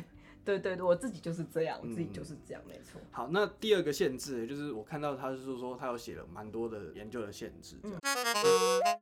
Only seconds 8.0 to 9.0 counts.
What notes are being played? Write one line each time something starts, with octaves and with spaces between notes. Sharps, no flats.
C#4
B3
A#3
G#3
C#3 F#3 A#4
A#4
B4
G#3 F5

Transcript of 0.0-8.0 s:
对对对，我自己就是这样，我自嗯己就是这样，没错。好，那第二个限制就是我看到他就是说他有写了蛮多的研究的限制，这样。